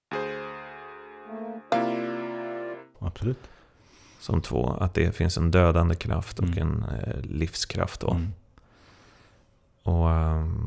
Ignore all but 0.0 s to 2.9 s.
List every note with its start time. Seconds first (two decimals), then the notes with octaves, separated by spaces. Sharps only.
0.11 D2 G#4 C5
1.26 A3 A#3
1.72 C3 A#3 E4 F4 D5 F5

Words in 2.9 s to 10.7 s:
Ja, absolut. Som två. Att det finns en dödande kraft och Mm. en eh, livskraft. Då. Mm. Och eh,